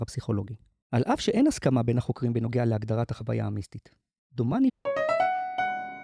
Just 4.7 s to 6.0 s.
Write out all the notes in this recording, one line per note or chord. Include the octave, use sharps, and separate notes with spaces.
C#5
D#5
E5
F#5
F#5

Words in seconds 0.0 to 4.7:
הפסיכולוגי. על אף שאין הסכמה בין החוקרים בנוגע להגדרת החוויה המיסטית. דומני